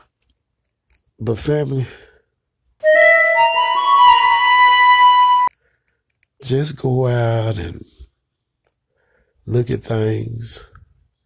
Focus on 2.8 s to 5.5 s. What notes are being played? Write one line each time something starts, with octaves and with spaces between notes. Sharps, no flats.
D#5
E5
A#5
B5
C#6
B5
A#5
B5